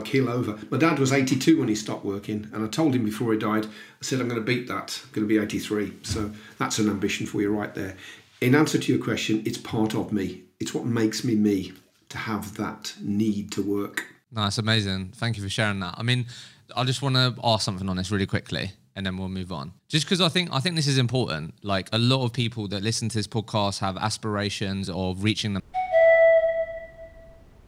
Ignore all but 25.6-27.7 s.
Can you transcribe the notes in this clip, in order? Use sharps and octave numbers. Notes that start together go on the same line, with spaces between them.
F#5
E5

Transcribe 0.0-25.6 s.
I keel over. My dad was 82 when he stopped working, and I told him before he died, I said, I'm going to beat that. I'm going to be 83. So that's an ambition for you right there. In answer to your question, it's part of me. It's what makes me me to have that need to work. Nice, amazing. Thank you for sharing that. I mean, I just want to ask something on this really quickly and then we'll move on. Just because I think I think this is important. Like a lot of people that listen to this podcast have aspirations of reaching the